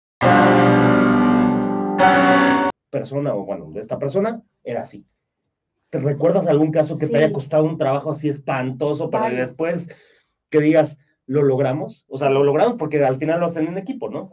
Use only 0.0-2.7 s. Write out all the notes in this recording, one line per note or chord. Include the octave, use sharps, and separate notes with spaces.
B1 B2 D3 F3 G3
F#3 B3 C#4 F#5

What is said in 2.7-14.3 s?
persona, o bueno, de esta persona, era así. ¿Te recuerdas algún caso que te haya costado un trabajo así espantoso para después que digas, lo logramos. O sea, lo logramos porque al final lo hacen en equipo, ¿no?